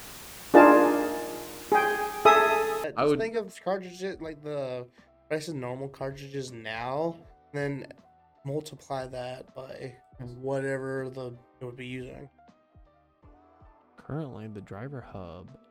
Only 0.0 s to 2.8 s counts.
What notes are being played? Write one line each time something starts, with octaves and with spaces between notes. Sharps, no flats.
D4 D#4 F4 G#4 A#4 A5
G#4 G5
G#4 A4 E5 D#6